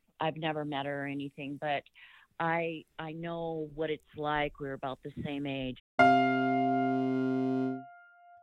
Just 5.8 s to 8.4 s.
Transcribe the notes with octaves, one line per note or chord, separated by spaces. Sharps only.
C3 F5